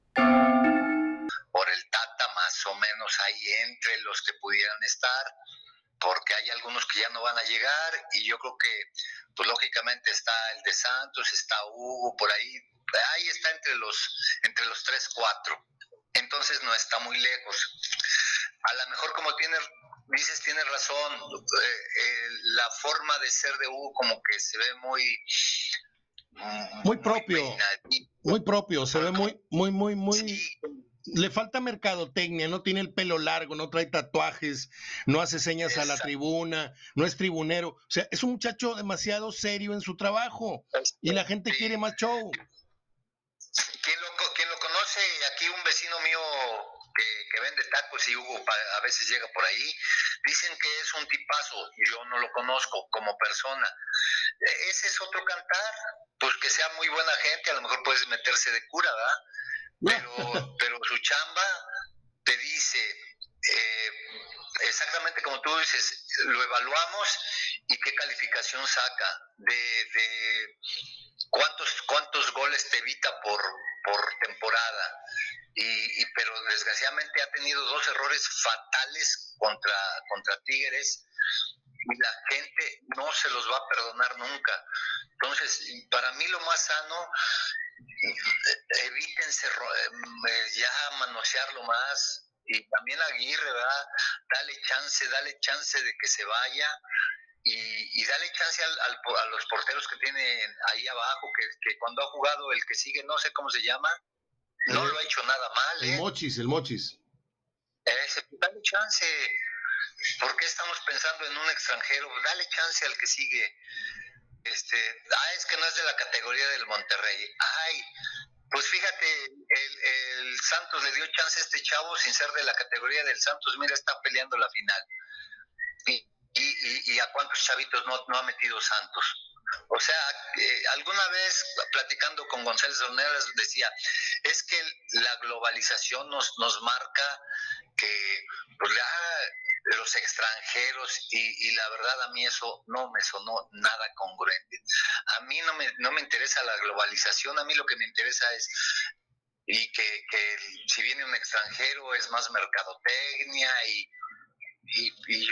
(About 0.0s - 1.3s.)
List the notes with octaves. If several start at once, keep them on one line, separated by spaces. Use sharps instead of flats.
B3 C4 C5 G5 A6
D#4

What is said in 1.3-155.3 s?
por el Tata más o menos ahí entre los que pudieran estar porque hay algunos que ya no van a llegar y yo creo que pues lógicamente está el de Santos, está Hugo por ahí, ahí está entre los entre los tres cuatro entonces no está muy lejos a lo mejor como tienes dices tienes razón eh, eh, la forma de ser de Hugo como que se ve muy muy propio. muy, propio se ve muy muy muy muy le falta mercadotecnia, no tiene el pelo largo, no trae tatuajes, no hace señas a la tribuna, no es tribunero. O sea, es un muchacho demasiado serio en su trabajo y la gente quiere más show. Quien lo, lo conoce, aquí un vecino mío que, vende tacos y Hugo a veces llega por ahí, dicen que es un tipazo, yo no lo conozco como persona. E, ese es otro cantar, pues que sea muy buena gente, a lo mejor puedes meterse de cura, ¿verdad? pero, pero su chamba te dice eh, exactamente como tú dices, lo evaluamos y qué calificación saca de, cuántos cuántos goles te evita por, por temporada. Y, pero desgraciadamente ha tenido dos errores fatales contra, contra Tigres y la gente no se los va a perdonar nunca. Entonces, para mí lo más sano evítense eh, ya manosearlo más y también Aguirre, ¿verdad? Dale chance, dale chance de que se vaya y, dale chance al, a los porteros que tienen ahí abajo, que, cuando ha jugado el que sigue, no sé cómo se llama, no lo ha hecho nada mal. El ¿eh? Mochis, el Mochis. Ese, dale chance. ¿Por qué estamos pensando en un extranjero? Dale chance al que sigue este, ah, es que no es de la categoría del Monterrey. Ay, pues fíjate, el, el, Santos le dio chance a este chavo sin ser de la categoría del Santos. Mira, está peleando la final. Y, y, y a cuántos chavitos no, no ha metido Santos. O sea, alguna vez platicando con González Ornelas decía, es que la globalización nos, nos marca que pues, ya los extranjeros y, la verdad a mí eso no me sonó nada congruente. A mí no me, no me interesa la globalización, a mí lo que me interesa es y que, si viene un extranjero es más mercadotecnia y, y,